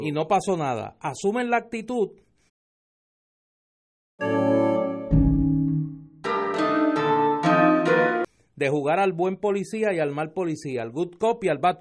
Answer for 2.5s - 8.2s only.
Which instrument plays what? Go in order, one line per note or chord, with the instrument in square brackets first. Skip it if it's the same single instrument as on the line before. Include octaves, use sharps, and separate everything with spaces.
[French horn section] A2 F#3 C#4 [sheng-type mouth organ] A4 D5 [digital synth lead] C#5
[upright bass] D#3 C#4
[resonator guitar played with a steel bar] G2 A3 G4 A#4
A3 D4 D#4
A#2 D3 A4
F3 C4 D#4
A#3 F4 F#4 A#4 B4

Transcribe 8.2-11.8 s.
de jugar al buen policía y al mal policía, al good cop y al bad